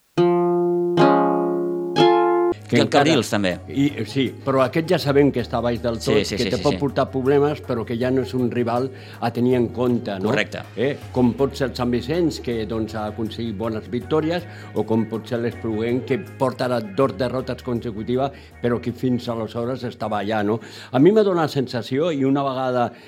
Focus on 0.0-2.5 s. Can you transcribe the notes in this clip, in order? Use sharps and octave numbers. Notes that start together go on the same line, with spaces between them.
F3
F3 G#3 C#4
F4 A4 G#5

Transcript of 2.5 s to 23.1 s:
Que I el encara... Cabrils, també. I, sí, però aquest ja sabem que està baix del tot, sí, sí, que sí, te sí, pot sí. portar problemes, però que ja no és un rival a tenir en compte. No? Correcte. Eh? Com pot ser el Sant Vicenç, que doncs, ha aconseguit bones victòries, o com pot ser l'Espluent, que porta ara dos derrotes consecutives, però que fins aleshores estava allà. No? A mi m'ha donat la sensació, i una vegada